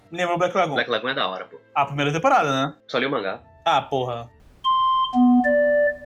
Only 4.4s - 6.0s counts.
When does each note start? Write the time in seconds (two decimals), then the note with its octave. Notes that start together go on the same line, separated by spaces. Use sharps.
4.65 C6
5.14 B3
5.44 D5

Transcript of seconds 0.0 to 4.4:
Lembra o Black Lagoon? Black Lagoon é da hora, pô. A primeira temporada, né? Só li o mangá. Ah, porra.